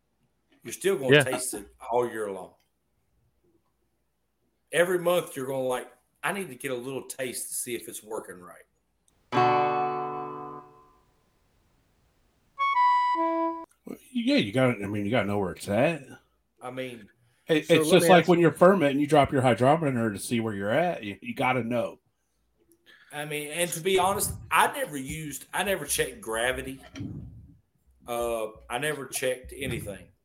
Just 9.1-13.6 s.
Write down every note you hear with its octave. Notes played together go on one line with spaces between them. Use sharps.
B2 D3 F#4
C#6
B5
E4